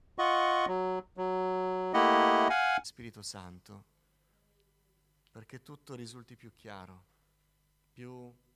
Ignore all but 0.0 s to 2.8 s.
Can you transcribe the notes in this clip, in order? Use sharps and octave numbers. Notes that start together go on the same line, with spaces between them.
F4 D#5 F#5 C#6
F#3
F#3
A3 A#3 E4 G4 D#5 F#5
F5 F#5 G#5